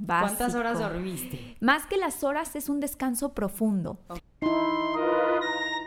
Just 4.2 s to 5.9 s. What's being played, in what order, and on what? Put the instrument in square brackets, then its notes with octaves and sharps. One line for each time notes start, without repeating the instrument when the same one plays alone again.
[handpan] D#4 E4 [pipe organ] C6
[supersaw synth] F4 B4 [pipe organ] A#4 D#5
[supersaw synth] A#5 [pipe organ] A#6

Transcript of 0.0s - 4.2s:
¿Cuántas horas dormiste? Más que las horas es un descanso profundo.